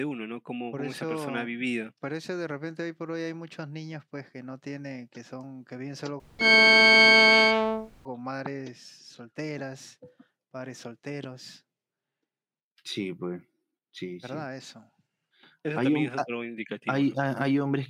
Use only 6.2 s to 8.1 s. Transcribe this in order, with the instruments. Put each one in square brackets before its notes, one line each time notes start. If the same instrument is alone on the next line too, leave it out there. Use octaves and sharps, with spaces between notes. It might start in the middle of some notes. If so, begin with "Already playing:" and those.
[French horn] A3 [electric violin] G6 C#7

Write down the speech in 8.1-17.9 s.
con madres solteras, padres solteros, Sí, pues. Sí, sí. ¿verdad? Eso. Eso Hay también un- es otro indicativo. Hay, ¿no? hay- hay hombres